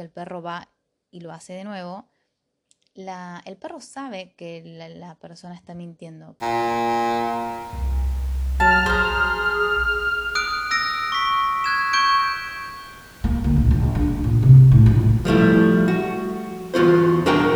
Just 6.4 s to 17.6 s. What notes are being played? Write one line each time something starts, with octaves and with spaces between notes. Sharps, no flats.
A#2
C2
F#3 A5 F6
A#1 G#4 C5 A#5
D#6 F#6 D7
E6 A#6 D7
C#6 B6
F#6 G#6 E7
C#6 G6 D7
A#3
D2
A#1
A#1
D4
A#2
C3
A2
A#1
F3 G3 A3 E4
F#4
E2 F4 F#4 C5
D4 F#4 A#4 F#5 G5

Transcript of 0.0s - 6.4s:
el perro va y lo hace de nuevo, el perro sabe que la, persona está mintiendo